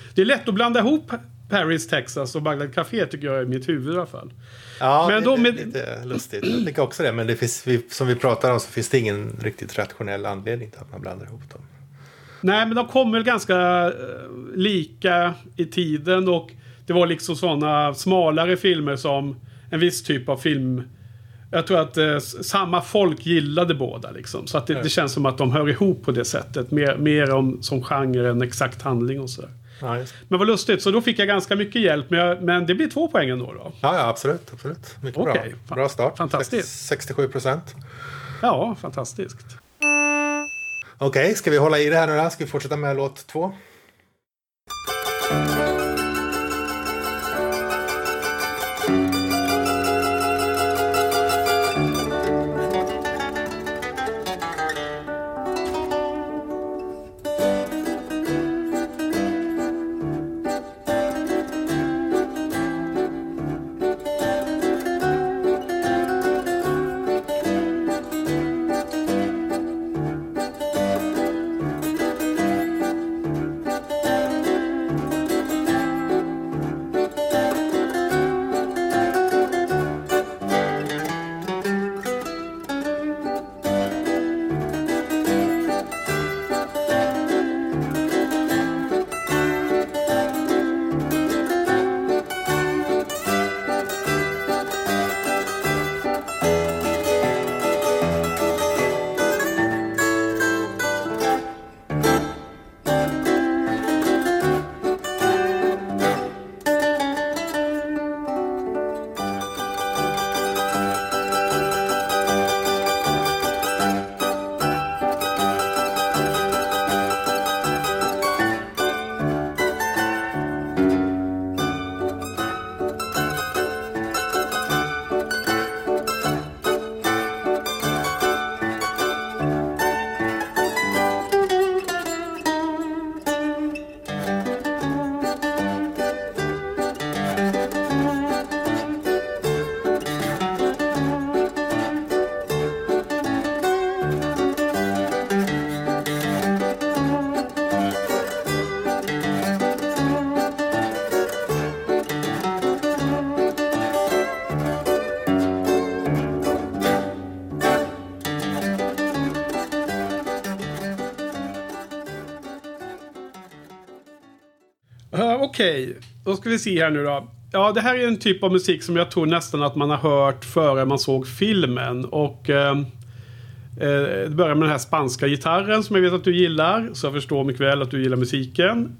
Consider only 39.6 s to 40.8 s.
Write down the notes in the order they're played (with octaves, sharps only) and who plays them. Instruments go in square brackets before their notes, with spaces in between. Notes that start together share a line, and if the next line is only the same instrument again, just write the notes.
[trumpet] D4 [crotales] E7